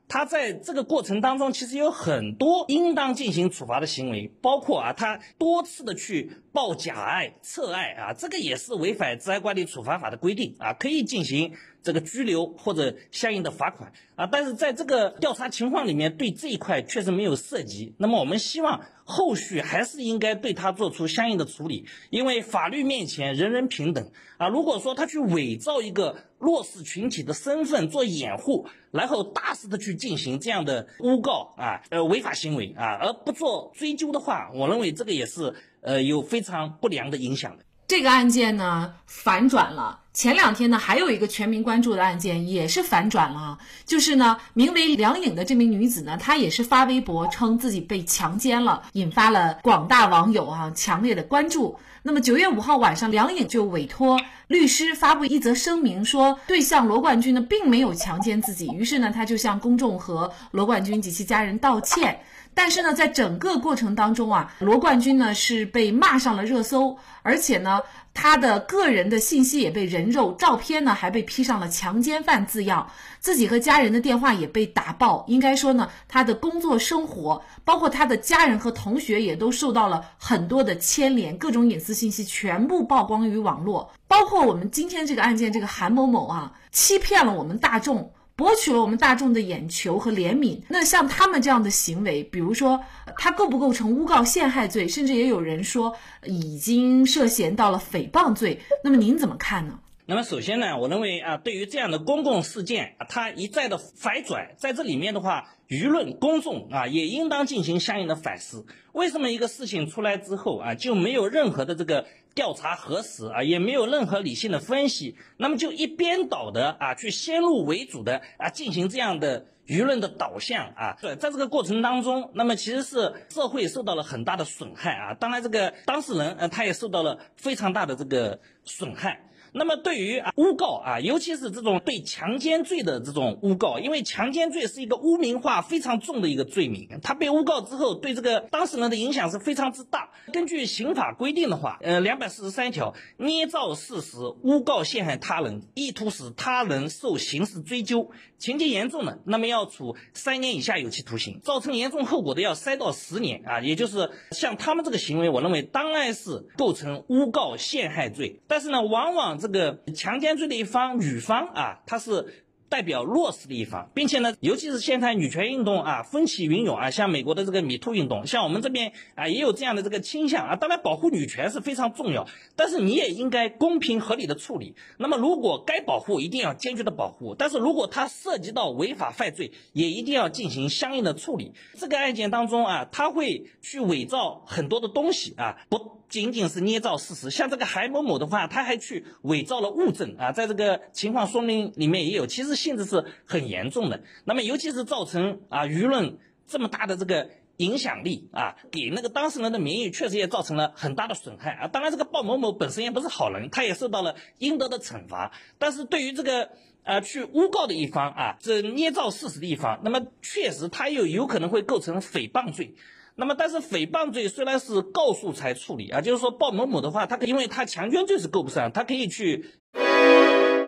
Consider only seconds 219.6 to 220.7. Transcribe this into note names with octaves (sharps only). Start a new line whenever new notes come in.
C#4 E4 G4 B4 C#5 D#5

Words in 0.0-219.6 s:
他在这个过程当中，其实有很多应当进行处罚的行为，包括啊，他多次的去报假案、撤案啊，这个也是违反治安管理处罚法的规定啊，可以进行这个拘留或者相应的罚款啊。但是在这个调查情况里面，对这一块确实没有涉及。那么我们希望后续还是应该对他做出相应的处理，因为法律面前人人平等啊。如果说他去伪造一个。弱势群体的身份做掩护，然后大肆的去进行这样的诬告啊，呃，违法行为啊，而不做追究的话，我认为这个也是呃有非常不良的影响的。这个案件呢反转了。前两天呢，还有一个全民关注的案件也是反转了，就是呢，名为梁颖的这名女子呢，她也是发微博称自己被强奸了，引发了广大网友啊强烈的关注。那么九月五号晚上，梁颖就委托律师发布一则声明，说对象罗冠军呢并没有强奸自己，于是呢，她就向公众和罗冠军及其家人道歉。但是呢，在整个过程当中啊，罗冠军呢是被骂上了热搜，而且呢，他的个人的信息也被人肉，照片呢还被 P 上了强奸犯字样，自己和家人的电话也被打爆。应该说呢，他的工作生活，包括他的家人和同学，也都受到了很多的牵连，各种隐私信息全部曝光于网络。包括我们今天这个案件，这个韩某某啊，欺骗了我们大众。博取了我们大众的眼球和怜悯。那像他们这样的行为，比如说他构不构成诬告陷害罪，甚至也有人说已经涉嫌到了诽谤罪。那么您怎么看呢？那么首先呢，我认为啊，对于这样的公共事件，它一再的反转，在这里面的话，舆论公众啊也应当进行相应的反思。为什么一个事情出来之后啊，就没有任何的这个调查核实啊，也没有任何理性的分析，那么就一边倒的啊，去先入为主的啊进行这样的舆论的导向啊。对，在这个过程当中，那么其实是社会受到了很大的损害啊。当然，这个当事人呃，他也受到了非常大的这个损害。那么对于啊诬告啊，尤其是这种对强奸罪的这种诬告，因为强奸罪是一个污名化非常重的一个罪名，他被诬告之后，对这个当事人的影响是非常之大。根据刑法规定的话，呃，两百四十三条，捏造事实诬告陷害他人，意图使他人受刑事追究，情节严重的，那么要处三年以下有期徒刑；造成严重后果的，要三到十年啊。也就是像他们这个行为，我认为当然是构成诬告陷害罪，但是呢，往往。这个强奸罪的一方女方啊，她是。代表弱势的一方，并且呢，尤其是现在女权运动啊风起云涌啊，像美国的这个米兔运动，像我们这边啊也有这样的这个倾向啊。当然，保护女权是非常重要，但是你也应该公平合理的处理。那么，如果该保护，一定要坚决的保护；但是如果它涉及到违法犯罪，也一定要进行相应的处理。这个案件当中啊，他会去伪造很多的东西啊，不仅仅是捏造事实。像这个韩某某的话，他还去伪造了物证啊，在这个情况说明里面也有，其实。性质是很严重的，那么尤其是造成啊舆论这么大的这个影响力啊，给那个当事人的名誉确实也造成了很大的损害啊。当然，这个鲍某某本身也不是好人，他也受到了应得的惩罚。但是对于这个呃去诬告的一方啊，这捏造事实的一方，那么确实他又有可能会构成诽谤罪。那么，但是诽谤罪虽然是告诉才处理啊，就是说鲍某某的话，他因为他强奸罪是够不上，他可以去。